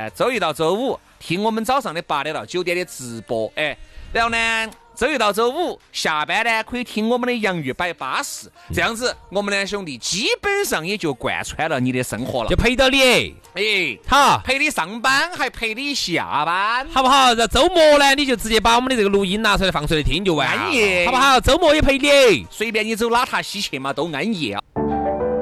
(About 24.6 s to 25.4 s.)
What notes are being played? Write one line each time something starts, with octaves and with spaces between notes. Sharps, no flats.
D2 D3 A3 A5
G5
D5
B4